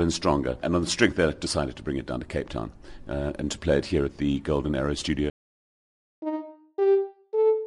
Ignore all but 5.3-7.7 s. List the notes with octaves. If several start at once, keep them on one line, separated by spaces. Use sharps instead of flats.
D#4
G4
A4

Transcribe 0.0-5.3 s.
and stronger. And on the strength of that, decided to bring it down to Cape Town uh, and to play it here at the Golden Arrow Studio